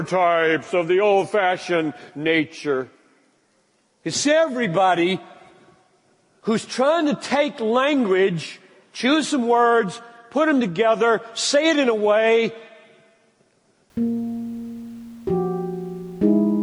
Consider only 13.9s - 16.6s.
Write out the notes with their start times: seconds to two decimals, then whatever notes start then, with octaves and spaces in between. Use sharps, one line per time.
13.97 A#3
15.27 F3 F#4 G4
16.21 G#3 D#4 E4 G#4